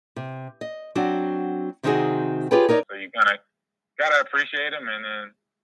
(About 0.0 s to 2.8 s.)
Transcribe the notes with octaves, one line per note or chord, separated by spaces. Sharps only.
C3
D#5
F#3 C4 D4 F#4
C3 D#3 C4 D#4 F#4 G#4
F4 G4 G#4 B4 C#5 G5
D#4 A#4 C#5 D5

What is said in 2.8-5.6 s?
So you kind of gotta appreciate them and then